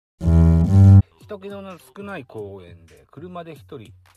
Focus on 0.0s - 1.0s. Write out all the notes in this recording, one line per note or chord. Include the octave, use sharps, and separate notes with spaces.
E2
G2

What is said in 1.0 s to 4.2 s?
人気の少ない公園で車で一人